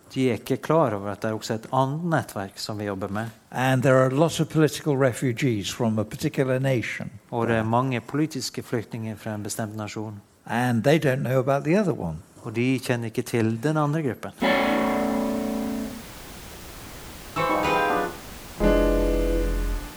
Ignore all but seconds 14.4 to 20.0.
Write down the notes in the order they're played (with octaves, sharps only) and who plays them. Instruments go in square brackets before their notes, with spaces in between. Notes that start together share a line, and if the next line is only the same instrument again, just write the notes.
[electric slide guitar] A3 B3 C#4 C#5 D5 G#5
[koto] E3 [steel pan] C5 C#6 E6
[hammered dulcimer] F3 G3 [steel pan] D#4 C#6
[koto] C4 B4 F5 [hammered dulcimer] G#4
[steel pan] G5
[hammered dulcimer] F#3 B3 D4
[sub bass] F1 [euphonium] E3 [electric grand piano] F3 D4 [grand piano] G#3